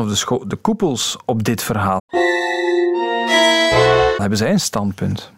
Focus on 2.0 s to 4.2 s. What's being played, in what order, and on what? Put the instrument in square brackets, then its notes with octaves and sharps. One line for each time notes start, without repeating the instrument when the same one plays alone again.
[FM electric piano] F4 F#4 C5 [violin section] A5 A#6 B6
[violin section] A#3 [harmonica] A#5
[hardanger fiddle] E4 E5
[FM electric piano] B1 D#5 [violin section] F#4 [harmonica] A4 C5